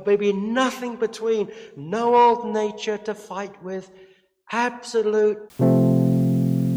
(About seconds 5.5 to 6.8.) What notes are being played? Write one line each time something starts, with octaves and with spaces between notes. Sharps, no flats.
C3 F3 A3 C4